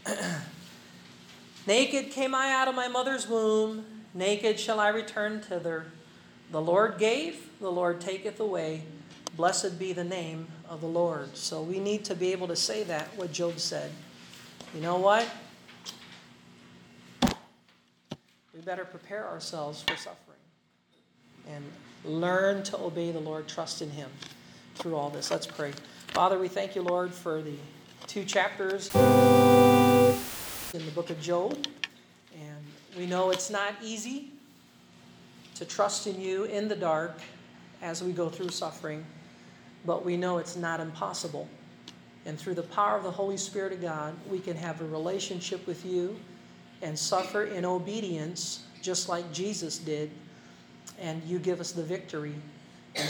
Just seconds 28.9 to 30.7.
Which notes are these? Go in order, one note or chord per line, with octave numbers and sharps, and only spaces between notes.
G#2 C3 B3 G4 B4